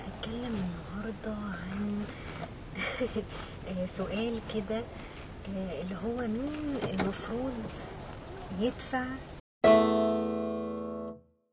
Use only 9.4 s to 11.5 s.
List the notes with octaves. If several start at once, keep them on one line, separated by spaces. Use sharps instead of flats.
E2 A3 E5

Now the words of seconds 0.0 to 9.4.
أتكلم النهاردة عن سؤال كده آه، اللي هو مين المفروض يدفع